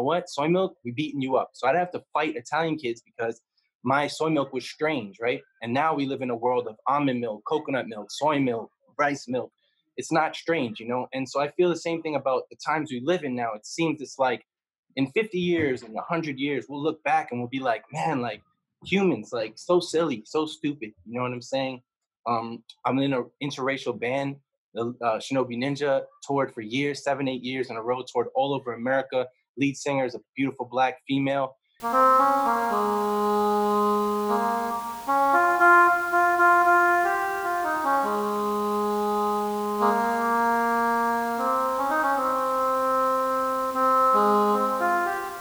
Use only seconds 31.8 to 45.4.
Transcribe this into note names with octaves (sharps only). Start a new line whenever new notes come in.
A#3
C4
C#4
A#3
G#3
A#3
C#4
F4
F4
F4
F4
F4
G4
F4
D#4
C#4
G#3
A#3
C4
C#4
D#4
C#4
C4
C4
G#3
C4
F4
G4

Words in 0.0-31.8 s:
what? Soy milk, we beating you up." So I'd have to fight Italian kids because my soy milk was strange, right? And now we live in a world of almond milk, coconut milk, soy milk, rice milk. It's not strange, you know. And so I feel the same thing about the times we live in now. It seems it's like in 50 years and 100 years, we'll look back and we'll be like, man, like humans, like so silly, so stupid. You know what I'm saying? Um, I'm in an interracial band. The uh, Shinobi Ninja toured for years, seven, eight years in a row, toured all over America. Lead singer is a beautiful black female.